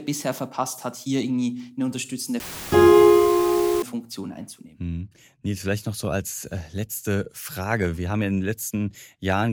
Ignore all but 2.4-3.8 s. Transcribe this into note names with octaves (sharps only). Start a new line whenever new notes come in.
F4 G#4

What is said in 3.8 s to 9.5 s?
Funktion einzunehmen. Mhm. Nils, vielleicht noch so als äh, letzte Frage. Wir haben ja in den letzten Jahren